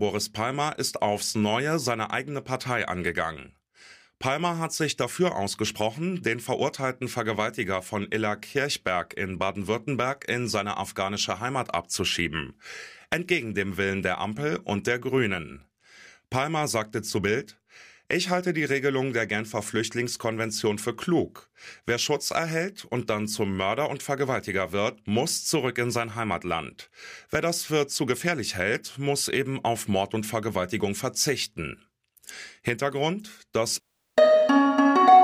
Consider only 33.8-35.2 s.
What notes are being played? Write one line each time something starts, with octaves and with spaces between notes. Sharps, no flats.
D#5
C#4
C#4
F#4
F#5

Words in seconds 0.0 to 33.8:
Boris Palmer ist aufs Neue seine eigene Partei angegangen. Palmer hat sich dafür ausgesprochen, den verurteilten Vergewaltiger von Illa Kirchberg in Baden-Württemberg in seine afghanische Heimat abzuschieben. Entgegen dem Willen der Ampel und der Grünen. Palmer sagte zu Bild, ich halte die Regelung der Genfer Flüchtlingskonvention für klug. Wer Schutz erhält und dann zum Mörder und Vergewaltiger wird, muss zurück in sein Heimatland. Wer das für zu gefährlich hält, muss eben auf Mord und Vergewaltigung verzichten. Hintergrund, das